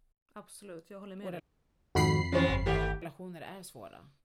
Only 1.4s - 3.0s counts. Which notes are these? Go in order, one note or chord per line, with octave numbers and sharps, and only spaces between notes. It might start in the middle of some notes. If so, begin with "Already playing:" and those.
F2 G#2 D#3 F#4 B5 C7
E3 F3 G#3 C4 C#4
G1
D#3 A3 G4